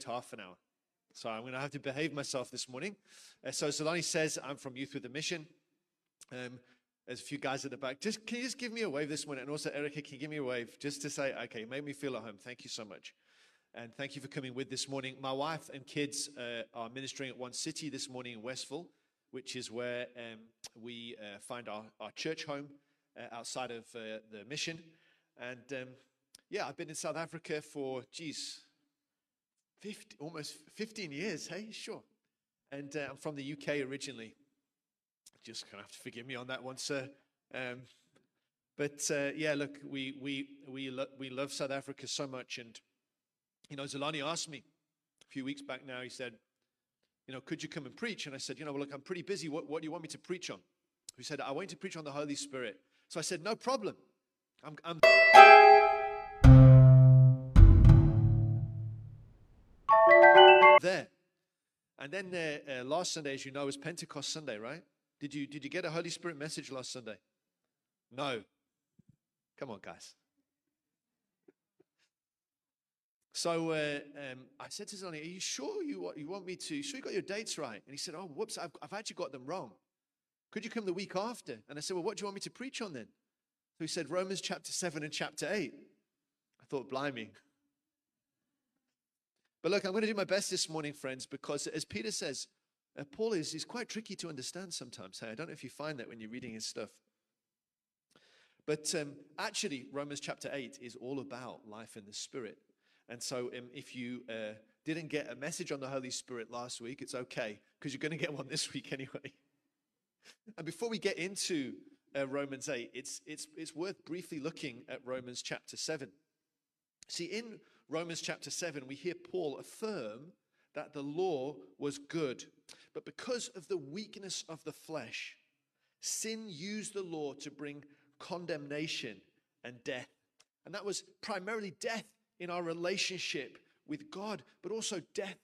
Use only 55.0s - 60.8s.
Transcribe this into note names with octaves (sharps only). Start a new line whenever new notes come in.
E5
G#4 E5 G5 G#5
C3
F#1 E4
A2 D3
E5 A5 C#6
F4 D5 B6
F#5 A5 G6 B6
F#4 D5 G5 A5 F#6 F#7
E7
D5 A5 C#6 C7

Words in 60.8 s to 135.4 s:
there. And then uh, uh, last Sunday, as you know, was Pentecost Sunday, right? Did you, did you get a Holy Spirit message last Sunday? No. Come on, guys. So uh, um, I said to Zolani, Are you sure you want, you want me to? Sure you got your dates right? And he said, Oh, whoops, I've, I've actually got them wrong. Could you come the week after? And I said, Well, what do you want me to preach on then? So he said, Romans chapter 7 and chapter 8. I thought, Blimey. But look, I'm going to do my best this morning, friends, because as Peter says, uh, Paul is he's quite tricky to understand sometimes. Hey, I don't know if you find that when you're reading his stuff. But um, actually, Romans chapter 8 is all about life in the Spirit. And so, um, if you uh, didn't get a message on the Holy Spirit last week, it's okay because you're going to get one this week anyway. and before we get into uh, Romans 8, it's, it's, it's worth briefly looking at Romans chapter 7. See, in Romans chapter 7, we hear Paul affirm that the law was good. But because of the weakness of the flesh, sin used the law to bring condemnation and death. And that was primarily death in our relationship with God, but also death